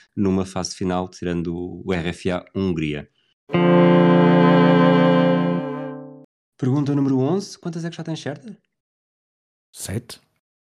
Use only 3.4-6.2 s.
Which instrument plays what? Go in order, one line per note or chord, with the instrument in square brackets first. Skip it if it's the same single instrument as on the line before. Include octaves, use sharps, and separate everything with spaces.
[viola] D3 C4 [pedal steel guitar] F3